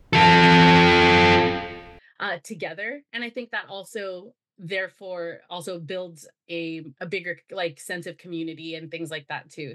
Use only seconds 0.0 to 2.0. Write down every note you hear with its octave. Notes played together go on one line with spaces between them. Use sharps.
F4 A4